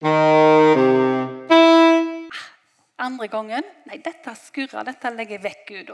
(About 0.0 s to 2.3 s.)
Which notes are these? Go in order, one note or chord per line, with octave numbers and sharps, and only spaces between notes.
D#3
C3
E4